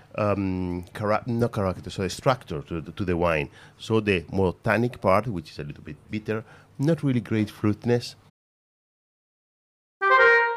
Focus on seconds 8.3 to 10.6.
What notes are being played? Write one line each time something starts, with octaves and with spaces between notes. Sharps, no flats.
G4
C5
A#4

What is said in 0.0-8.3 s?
um, chara- not character, so a structure to the, to the wine. So the more tannic part, which is a little bit bitter, not really great fruitness,